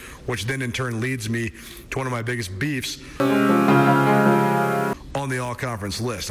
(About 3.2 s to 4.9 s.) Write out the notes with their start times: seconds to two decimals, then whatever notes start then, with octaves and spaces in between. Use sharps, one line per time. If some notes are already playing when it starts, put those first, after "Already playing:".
Already playing: C3 C#4
3.29 G#3
3.49 F3
3.68 C#3 F4
3.87 C#3
4.07 G#3
4.26 F3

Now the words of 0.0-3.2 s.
which then in turn leads me to one of my biggest beefs